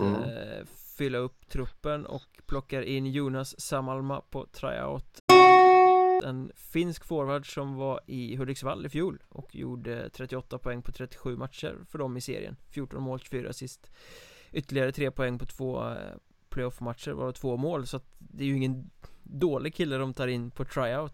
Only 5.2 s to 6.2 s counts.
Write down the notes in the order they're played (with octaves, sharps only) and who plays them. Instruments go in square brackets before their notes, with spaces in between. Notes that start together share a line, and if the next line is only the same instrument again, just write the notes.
[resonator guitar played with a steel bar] F#4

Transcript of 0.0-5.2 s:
mm. eh, fylla upp truppen och plockar in Jonas Samalma på tryout